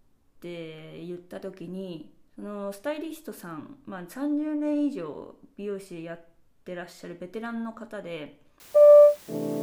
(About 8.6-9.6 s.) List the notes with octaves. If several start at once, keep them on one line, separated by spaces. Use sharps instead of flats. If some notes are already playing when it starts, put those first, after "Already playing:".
D5
C3 E3 A3 D4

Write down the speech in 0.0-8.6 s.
て言った時にそのスタイリストさん、まあ、30年以上美容師やっ てらっしゃるベテランの方で